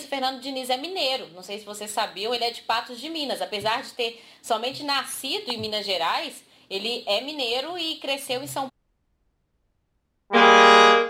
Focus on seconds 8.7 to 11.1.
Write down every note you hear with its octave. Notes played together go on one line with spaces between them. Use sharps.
G3 G#3 A#3 G#4